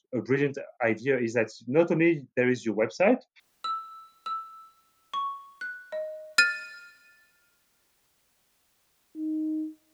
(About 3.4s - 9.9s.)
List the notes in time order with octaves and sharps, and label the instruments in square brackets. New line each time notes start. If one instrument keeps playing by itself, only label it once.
[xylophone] E6
E6
C#6
F#6
D#5
F6 A6 D#7
[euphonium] D#4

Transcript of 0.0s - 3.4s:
a brilliant idea, is that not only there is your website,